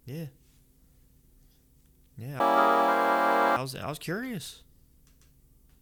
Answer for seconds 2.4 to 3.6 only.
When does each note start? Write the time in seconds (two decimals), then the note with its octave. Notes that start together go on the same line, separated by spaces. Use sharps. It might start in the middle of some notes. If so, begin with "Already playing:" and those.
Already playing: G3 A#3 C#4 E4
2.57 G#4 A#4
2.87 A#4 C5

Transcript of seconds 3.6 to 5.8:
I was I was curious.